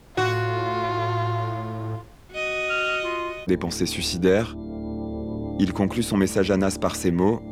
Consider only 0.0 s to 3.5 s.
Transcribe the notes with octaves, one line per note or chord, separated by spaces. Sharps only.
A2 F4 F#4
F#4 D#5
F6
F4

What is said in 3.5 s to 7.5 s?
des pensées suicidaires. Il conclut son message à Nas par ces mots⁇